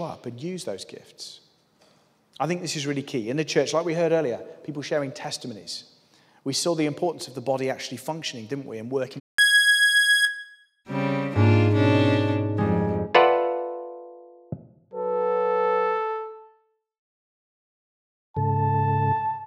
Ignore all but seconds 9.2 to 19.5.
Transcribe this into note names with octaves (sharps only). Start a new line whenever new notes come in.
G#6
C#3 G3 C4
G#2 A#3 D4 F4
B2 C#4 D4
F2 G3 G#3
F4 A4 B4 D5 E5 F#5
F#3 A4 B4
G#2 C#3 A4 A5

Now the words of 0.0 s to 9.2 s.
up and use those gifts. I think this is really key. In the church, like we heard earlier, people sharing testimonies. We saw the importance of the body actually functioning, didn't we, and working